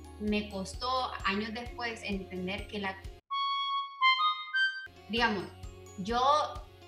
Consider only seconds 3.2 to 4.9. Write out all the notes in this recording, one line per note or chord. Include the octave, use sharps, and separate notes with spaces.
C#6
C6
D#6
G6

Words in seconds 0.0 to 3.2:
me costó años después entender que la,